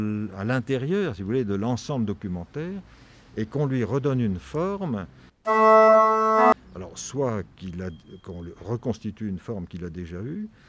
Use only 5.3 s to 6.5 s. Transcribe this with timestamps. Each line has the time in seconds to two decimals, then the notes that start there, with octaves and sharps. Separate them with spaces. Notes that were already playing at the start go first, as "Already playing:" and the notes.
5.46 A3 E5
5.92 A3
6.37 B3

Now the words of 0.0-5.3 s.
à l'intérieur, si vous voulez, de l'ensemble documentaire et qu'on lui redonne une forme.